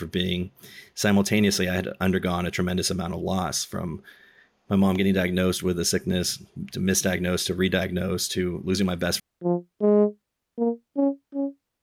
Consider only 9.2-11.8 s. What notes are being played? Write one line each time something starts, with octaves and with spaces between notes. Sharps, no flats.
F3
G#3
A#3
C#4
C#4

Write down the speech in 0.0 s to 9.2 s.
for being. Simultaneously, I had undergone a tremendous amount of loss from my mom getting diagnosed with a sickness, to misdiagnosed, to re-diagnosed, to losing my best